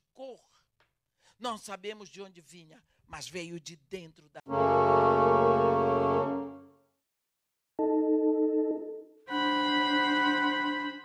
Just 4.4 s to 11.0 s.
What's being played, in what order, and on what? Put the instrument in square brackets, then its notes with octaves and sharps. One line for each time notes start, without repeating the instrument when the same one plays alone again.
[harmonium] F#2 C#3 A3 A#3 C#4
[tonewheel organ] D#4 A4
[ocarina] D4 [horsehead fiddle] C5 B5 [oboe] F#5